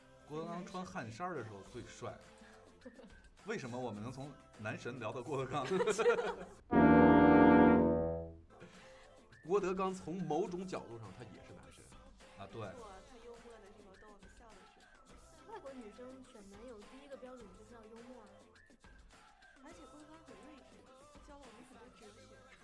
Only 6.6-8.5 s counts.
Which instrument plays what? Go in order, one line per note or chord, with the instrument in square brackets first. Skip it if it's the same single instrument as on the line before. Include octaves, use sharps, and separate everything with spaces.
[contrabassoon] F#1 [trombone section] E2 [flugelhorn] A#3 [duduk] D4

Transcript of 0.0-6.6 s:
郭德纲穿汗衫儿的时候最帅。为什么我们能从男神聊到郭德纲